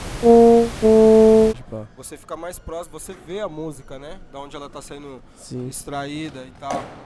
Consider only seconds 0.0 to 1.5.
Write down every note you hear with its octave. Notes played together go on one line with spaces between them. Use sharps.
A#3
A3